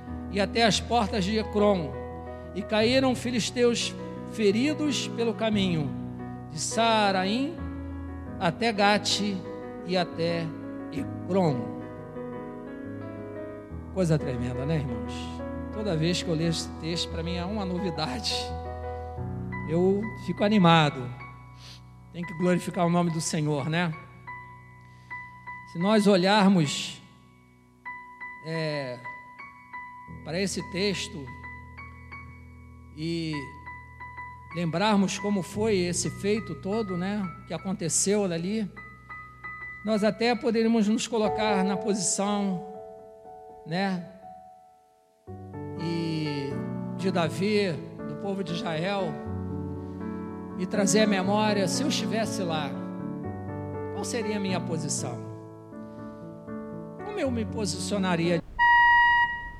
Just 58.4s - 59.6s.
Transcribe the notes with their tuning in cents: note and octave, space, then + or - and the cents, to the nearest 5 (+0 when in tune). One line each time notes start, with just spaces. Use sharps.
A#5 +40